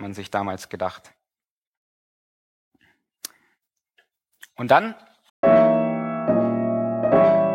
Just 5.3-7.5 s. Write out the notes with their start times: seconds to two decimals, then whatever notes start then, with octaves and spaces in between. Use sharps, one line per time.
5.43 E3 A#3 D#4 G4 C#5 E5
6.28 A#2 G3 C#4 E4 D#5
7.03 D#5
7.12 E3 G3 C#4 G4 C#5 E5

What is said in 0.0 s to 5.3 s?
man sich damals gedacht. Und dann,